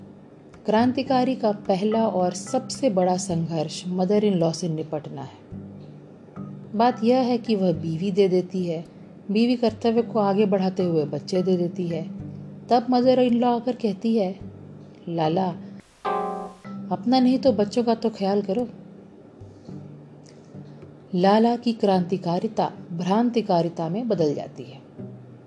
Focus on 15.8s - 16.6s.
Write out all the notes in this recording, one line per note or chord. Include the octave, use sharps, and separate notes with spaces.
F#3 G#3 C4 G4 G#4